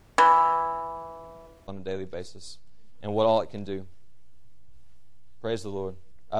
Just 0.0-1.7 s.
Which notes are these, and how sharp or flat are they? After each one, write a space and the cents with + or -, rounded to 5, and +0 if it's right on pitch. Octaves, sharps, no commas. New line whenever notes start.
E3 +0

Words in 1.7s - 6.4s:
on a daily basis and what all it can do. Praise the Lord. I